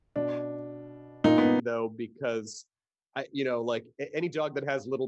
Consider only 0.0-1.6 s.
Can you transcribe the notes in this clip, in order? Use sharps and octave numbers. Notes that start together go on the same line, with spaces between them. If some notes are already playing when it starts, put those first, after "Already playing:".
B2 D4
A#2 D#4
B3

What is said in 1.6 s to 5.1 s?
though because I you know like any dog that has little